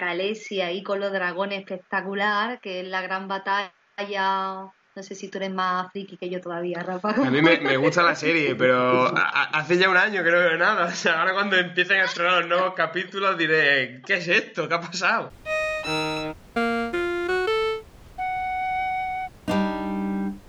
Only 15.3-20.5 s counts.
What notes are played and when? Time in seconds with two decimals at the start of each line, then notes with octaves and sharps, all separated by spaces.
15.47 D#5
15.86 D#3 E6
16.57 A#3
16.94 F4
17.28 F#4
17.47 A4
18.18 F#5
19.48 G3 D4 D#4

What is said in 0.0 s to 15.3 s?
Calesia ahí con los dragones espectacular, que es la gran batalla No sé si tú eres más friki que yo todavía, Rafa. A mí me, me gusta la serie, pero a- hace ya un año que no veo nada. O sea, ahora cuando empiecen a estrenar los nuevos capítulos diré, ¿qué es esto? ¿Qué ha pasado?